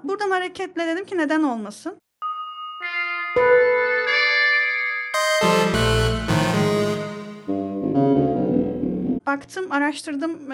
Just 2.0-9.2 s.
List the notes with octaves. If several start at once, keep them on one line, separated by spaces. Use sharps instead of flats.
D#6
F4 C7
A4 B4
D5 G#6 C7 C#7
D#5 C6 G6
F3 G3 A4
A#1 A3 F#6
A2 D#3 F3
G#3
G2
G#1
C#3
D2
B1
E1
D1
G1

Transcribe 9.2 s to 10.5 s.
Baktım, araştırdım.